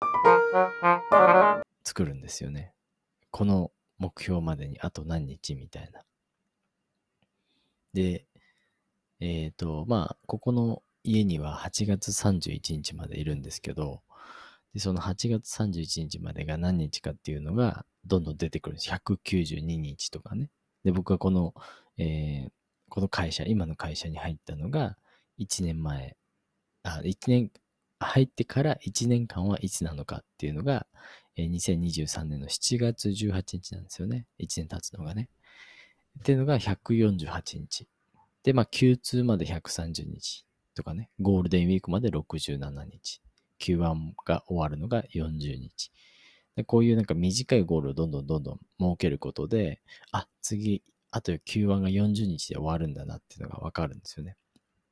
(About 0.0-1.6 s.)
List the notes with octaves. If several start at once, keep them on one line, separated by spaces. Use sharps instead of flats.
D6
B5
F3 A#4 A#5
F#3
F3
G#3 D5 D6
F#3
F3
F#3
G#3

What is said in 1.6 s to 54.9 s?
作るんですよね。この目標までにあと何日みたいな。で、えっ、と、まあ、ここの家には8月31日までいるんですけど、でその8月31日までが何日かっていうのがどんどん出てくるんです。192日とかね。で、僕はこの、えーこの会社、今の会社に入ったのが 1年前、あ、1年、入ってから1年間はいつなのかっていうのが、えー2023年の7月18日なんですよね。1年経つのがね。っていうのが148日。で、まあ、Q2 まで130日 とかね、ゴールデンウィークまで67日。Q1 が終わるのが40日。でこういうなんか短いゴールをどんどんどんどん設けることで、あ、次、あと Q1 が40日で終わるんだなっていうのがわかるんですよね。